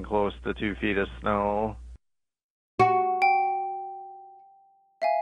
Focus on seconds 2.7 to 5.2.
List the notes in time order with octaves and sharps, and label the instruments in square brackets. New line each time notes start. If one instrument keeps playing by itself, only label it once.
[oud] F#4
[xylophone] G5
E5 F5 G#5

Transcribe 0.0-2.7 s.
close to two feet of snow.